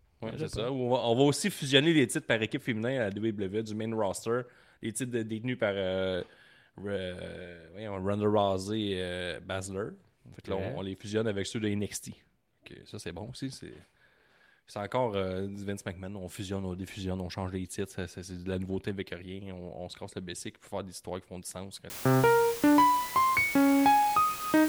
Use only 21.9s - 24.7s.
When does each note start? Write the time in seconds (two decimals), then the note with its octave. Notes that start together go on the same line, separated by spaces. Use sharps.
22.05 C3
22.24 A#4
22.64 D4
22.78 B5
23.16 C6
23.37 C#7
23.55 C#4
23.86 G#5
24.16 D#6
24.54 D#4